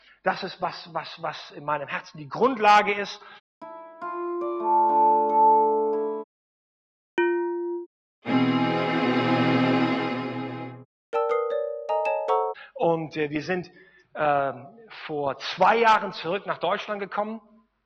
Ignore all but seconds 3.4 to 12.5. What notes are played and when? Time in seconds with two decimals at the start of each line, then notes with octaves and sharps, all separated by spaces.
3.62 E4
4.01 F4
4.41 D5
4.60 A3
4.89 D3
5.29 A4
5.93 E4
7.18 F4
8.27 B2 E3 C4 G#4
11.13 A#4 D5 G5 A5 E6
11.30 A#4 B4 D#6 C7
11.50 C#5 D5
11.89 A4 D#5 G#5 A#5 D#6
12.05 C#5 D#5 G#5 A5 E7
12.28 A4 C5 F#5 A#5 C#6 E6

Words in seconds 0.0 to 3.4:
Das ist was, was, was in meinem Herzen die Grundlage ist.